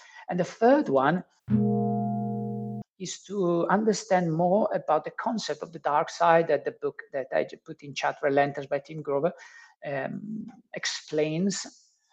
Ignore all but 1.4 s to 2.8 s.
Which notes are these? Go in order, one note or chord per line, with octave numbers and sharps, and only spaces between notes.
B2 G#3 A#3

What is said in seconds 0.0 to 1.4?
And the third one